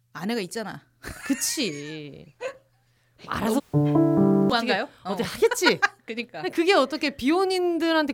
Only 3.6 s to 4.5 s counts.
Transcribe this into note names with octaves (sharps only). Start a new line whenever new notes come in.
D3
E4
G3